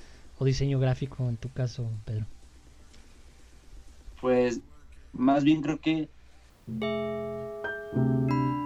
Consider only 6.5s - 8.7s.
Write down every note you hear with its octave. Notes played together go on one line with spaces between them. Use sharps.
F1
G#4 E5
G6
D2 C3
D4 B5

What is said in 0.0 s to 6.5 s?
o diseño gráfico en tu caso, Pedro? Pues más bien creo que